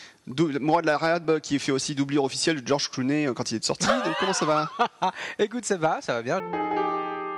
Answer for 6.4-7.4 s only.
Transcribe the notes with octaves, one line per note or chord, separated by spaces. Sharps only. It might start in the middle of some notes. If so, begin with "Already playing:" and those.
Already playing: F3 A4
D#4 G#4
G#4
G4